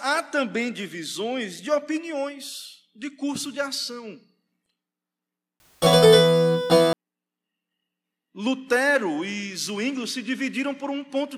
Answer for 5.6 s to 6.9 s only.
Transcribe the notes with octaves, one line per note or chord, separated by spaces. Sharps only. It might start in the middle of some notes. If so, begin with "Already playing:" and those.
E3 B3 C#5
B4
A4
B4
E3 B3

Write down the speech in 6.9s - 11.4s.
Lutero e Zwinglio se dividiram por um ponto